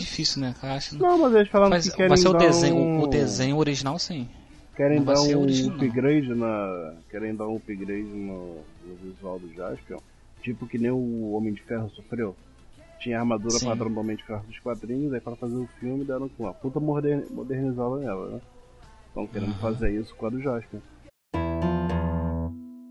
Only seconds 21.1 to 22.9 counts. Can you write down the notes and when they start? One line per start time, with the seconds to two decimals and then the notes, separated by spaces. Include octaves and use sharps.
21.34 E2 E4
21.62 F3
21.89 E2